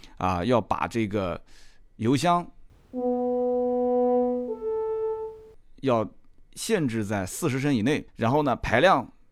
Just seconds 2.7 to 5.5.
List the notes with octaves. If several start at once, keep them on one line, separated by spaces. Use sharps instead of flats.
B3
A4